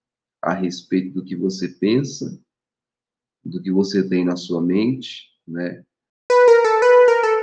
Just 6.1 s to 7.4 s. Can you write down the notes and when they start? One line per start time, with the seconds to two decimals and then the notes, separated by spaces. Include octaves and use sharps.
6.30 B4
6.48 A#4
6.64 A4
6.82 B4
7.08 A#4
7.23 A4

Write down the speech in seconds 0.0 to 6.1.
a respeito do que você pensa, do que você tem na sua mente, né?